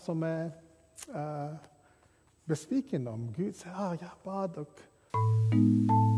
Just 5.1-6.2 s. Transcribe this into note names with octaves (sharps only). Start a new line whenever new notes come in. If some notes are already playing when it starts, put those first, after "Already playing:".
A2 B5
G#3 B3 D#4
A2 A5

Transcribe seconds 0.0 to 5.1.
som är uh, besviken om Gud säger, ah, bad